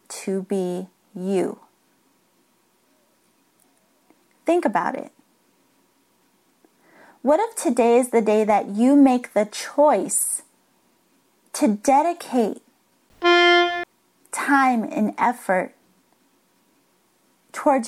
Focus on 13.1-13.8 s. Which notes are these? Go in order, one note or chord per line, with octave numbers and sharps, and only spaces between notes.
F4